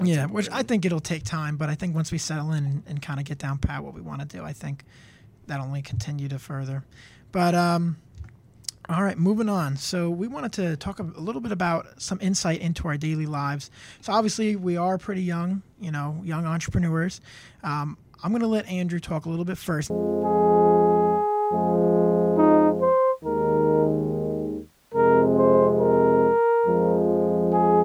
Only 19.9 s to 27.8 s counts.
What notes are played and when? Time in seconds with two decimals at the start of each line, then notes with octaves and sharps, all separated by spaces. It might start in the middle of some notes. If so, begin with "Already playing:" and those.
Already playing: F2 F3 G#3
20.22 G#4
21.51 F2 F3 G#3
22.37 D#4
22.79 C5
23.23 D#2 D#3 G#3 A#4
24.93 F2 C3 G#3 A#4
25.37 C5
25.80 A#4
26.66 F2 F3 G#3
27.51 G#4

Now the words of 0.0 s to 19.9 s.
Yeah, which I think it'll take time, but I think once we settle in and, and kind of get down pat what we want to do, I think that'll only continue to further. But um, all right, moving on. So we wanted to talk a, a little bit about some insight into our daily lives. So obviously we are pretty young, you know, young entrepreneurs. Um, I'm going to let Andrew talk a little bit first.